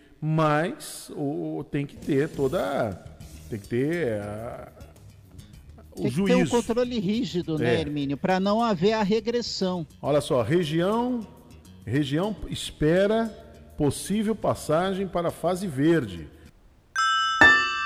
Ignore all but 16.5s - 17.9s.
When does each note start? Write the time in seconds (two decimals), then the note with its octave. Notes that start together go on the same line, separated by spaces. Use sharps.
16.96 E6 G6
17.41 D6 A6